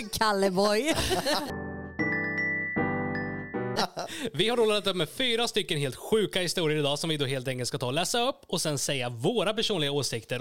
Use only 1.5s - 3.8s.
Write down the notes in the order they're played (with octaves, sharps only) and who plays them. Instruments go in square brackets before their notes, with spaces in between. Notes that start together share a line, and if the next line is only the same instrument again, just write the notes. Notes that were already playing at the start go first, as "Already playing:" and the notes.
Already playing: [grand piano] E1 E2 D3 G3 [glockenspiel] A6
[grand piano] G2 E3 A3 D4 [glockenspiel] B6
[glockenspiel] A6
A6
B6
[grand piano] G1 G2 E3 B3 G4
[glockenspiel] A6
[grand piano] B2 G3 B3